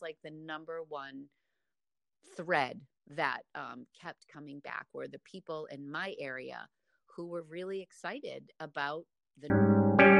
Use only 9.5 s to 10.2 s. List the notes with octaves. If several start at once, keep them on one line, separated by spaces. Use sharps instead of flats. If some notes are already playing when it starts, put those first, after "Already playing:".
Already playing: G#2 G3 C#4
G3 C#4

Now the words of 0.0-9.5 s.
like the number one thread that um, kept coming back were the people in my area who were really excited about the